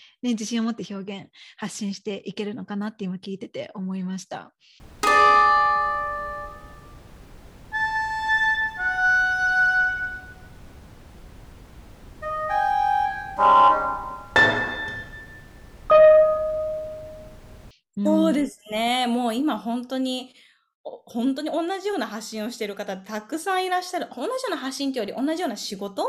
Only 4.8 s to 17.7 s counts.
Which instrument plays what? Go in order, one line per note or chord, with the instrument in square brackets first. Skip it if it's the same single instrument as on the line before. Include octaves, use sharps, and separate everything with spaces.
[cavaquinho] G#4 D5
[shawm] A5
F#5
[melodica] D#5
G5 G#5
G3 G#3 C#4 D#4
[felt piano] A6
[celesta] D#5 D#6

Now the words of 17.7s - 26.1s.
そうですねもう今本当に本当に同じような発信をしている方たくさんいらっしゃる。同じような発信というより同じような仕事？